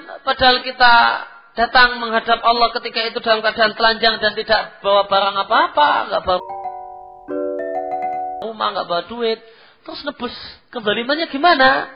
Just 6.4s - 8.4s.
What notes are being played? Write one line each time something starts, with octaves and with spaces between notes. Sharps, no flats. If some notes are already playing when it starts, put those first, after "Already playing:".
Already playing: F#4 A#4 D5 A#5 B5
G5
F#5
D4 F#4 B4 D5
E5
F#5
F#5
F#5
F#5